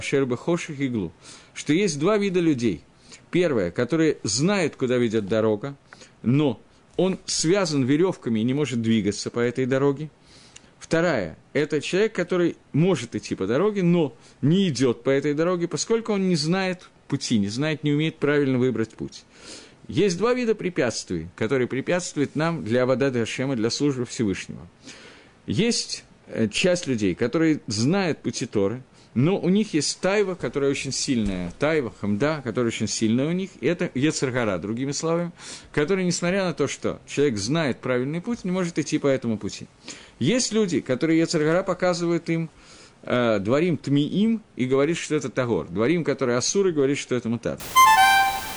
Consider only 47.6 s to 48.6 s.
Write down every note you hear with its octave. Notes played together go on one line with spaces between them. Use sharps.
C6
A5
G5